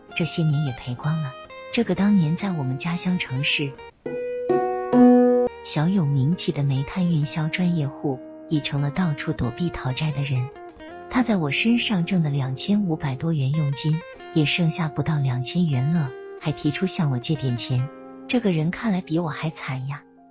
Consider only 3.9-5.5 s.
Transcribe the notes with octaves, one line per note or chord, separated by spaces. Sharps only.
B4
F#4
B3